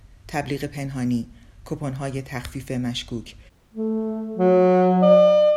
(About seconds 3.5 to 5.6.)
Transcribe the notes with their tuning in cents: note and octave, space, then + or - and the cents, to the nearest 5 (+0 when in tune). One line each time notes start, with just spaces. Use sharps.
A3 +0
F#3 -20
D5 +40